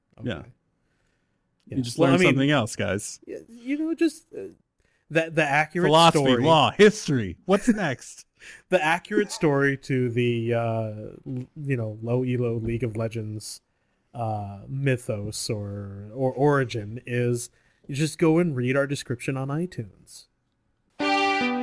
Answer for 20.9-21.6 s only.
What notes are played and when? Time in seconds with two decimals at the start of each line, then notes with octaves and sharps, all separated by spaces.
21.00 D4 G4
21.41 B3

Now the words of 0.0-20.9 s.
Yeah. Yeah. You just Well, I mean, something else, guys. You know, just uh, the the accurate Philosophy, story. law, history. What's next? the accurate story to the uh, you know low elo League of Legends uh, mythos or or origin is you just go and read our description on iTunes,